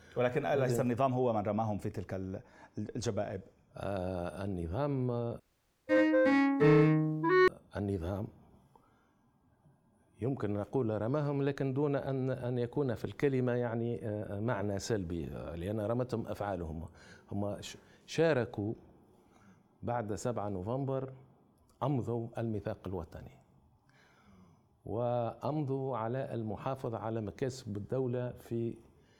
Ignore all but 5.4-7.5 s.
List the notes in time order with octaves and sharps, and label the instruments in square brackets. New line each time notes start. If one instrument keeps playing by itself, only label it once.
[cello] D#4 [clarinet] C5
[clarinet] C5
[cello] C#4
[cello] D#3 [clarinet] A4
[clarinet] E4
F#4